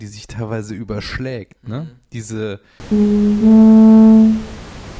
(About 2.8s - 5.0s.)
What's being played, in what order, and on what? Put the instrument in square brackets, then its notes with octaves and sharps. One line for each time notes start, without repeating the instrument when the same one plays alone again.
[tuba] G#3
A3